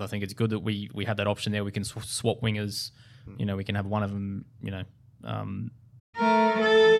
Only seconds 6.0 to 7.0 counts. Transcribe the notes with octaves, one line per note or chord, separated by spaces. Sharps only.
A3 A#4
A4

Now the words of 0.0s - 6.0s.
I think it's good that we we have that option there. We can sw- swap wingers. You know, we can have one of them. You know, um,